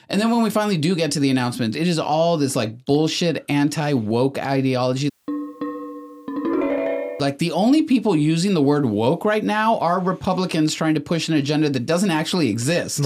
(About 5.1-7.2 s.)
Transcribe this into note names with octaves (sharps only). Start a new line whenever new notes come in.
D4
D4
C#4
D4
C#4 E4
D4 F#4
C#5 E5
B4 D5
C#5 E5
B4 D5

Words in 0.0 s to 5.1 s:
And then when we finally do get to the announcement, it is all this like bullshit anti woke ideology.